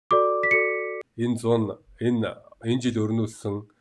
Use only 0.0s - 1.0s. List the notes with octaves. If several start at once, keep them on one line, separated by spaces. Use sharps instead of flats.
F#4 A4 D5 D6
B6
F#4 A4 D5 C#7